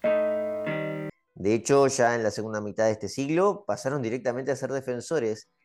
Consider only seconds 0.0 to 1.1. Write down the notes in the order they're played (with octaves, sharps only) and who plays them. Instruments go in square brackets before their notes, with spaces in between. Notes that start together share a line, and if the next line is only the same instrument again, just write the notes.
[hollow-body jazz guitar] A2 A3 D#4 [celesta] D#5
[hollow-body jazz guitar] D#3 G3 C4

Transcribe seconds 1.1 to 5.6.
De hecho, ya en la segunda mitad de este siglo pasaron directamente a ser defensores